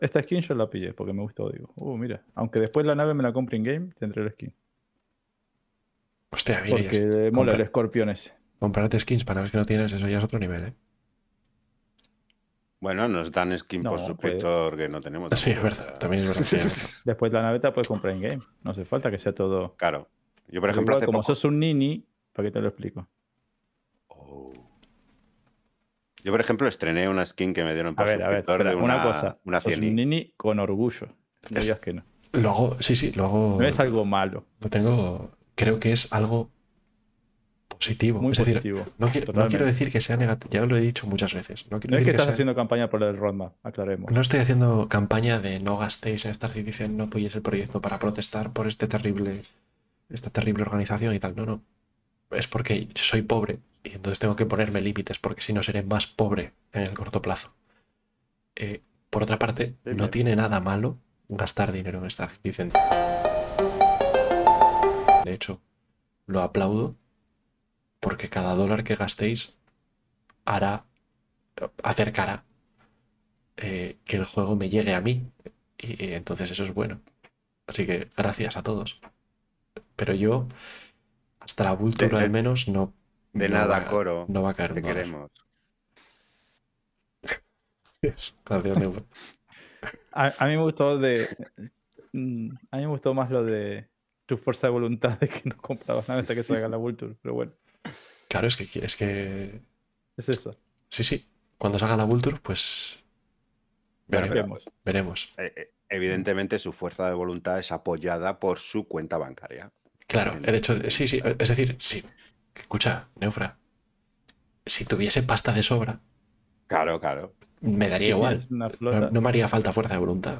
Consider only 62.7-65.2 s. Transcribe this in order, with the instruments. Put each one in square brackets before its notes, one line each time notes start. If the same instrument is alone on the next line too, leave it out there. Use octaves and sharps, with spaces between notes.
[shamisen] G5
F3
D#5
G3
G5
C#5
C5
F4
A5
A5
G4
G5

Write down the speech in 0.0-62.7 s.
Esta skin yo la pillé porque me gustó. Digo, uh, mira. Aunque después la nave me la compre in game, tendré el skin. Hostia, Virias, Porque mola compra- el escorpión ese. comprarte skins para ver que no tienes, eso ya es otro nivel, ¿eh? Bueno, nos dan skin No, por suscriptor que no tenemos. Sí, es verdad, también es verdad. Después la nave te la puedes comprar in game. No hace falta que sea todo. Claro. Yo, por ejemplo, igual, hace como poco- sos un nini, ¿para qué te lo explico? Oh. Yo, por ejemplo, estrené una skin que me dieron A por ver, a ver, espera, de una, una, cosa. Una 100i. nini con orgullo. No Es- digas que no. Lo hago, sí, sí, lo hago. No es algo malo. Lo tengo. Creo que es algo positivo. Muy es decir, positivo. no quiero, no quiero decir que sea negativo. Ya lo he dicho muchas veces. No, quiero No es decir que que estás sea- haciendo campaña por el roadmap, aclaremos. No estoy haciendo campaña de no gastéis en Star Citizen, no apoyéis el proyecto para protestar por este terrible, esta terrible organización y tal. No, no. Es porque soy pobre y entonces tengo que ponerme límites porque si no seré más pobre en el corto plazo. Eh, por otra parte, Sí, no tiene nada malo gastar dinero en Star Citizen.